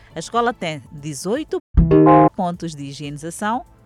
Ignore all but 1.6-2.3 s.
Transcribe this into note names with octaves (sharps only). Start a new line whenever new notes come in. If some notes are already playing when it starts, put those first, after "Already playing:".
E3
D#3 G4
C5 F5 G#5 C6